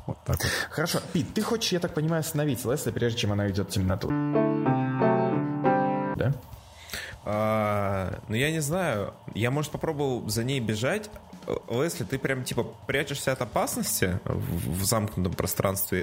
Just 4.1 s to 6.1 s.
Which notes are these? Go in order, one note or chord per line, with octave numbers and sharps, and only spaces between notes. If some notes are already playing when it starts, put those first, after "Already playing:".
Already playing: D3
A3 E4
C3
F#3 A3
D3
G3 C4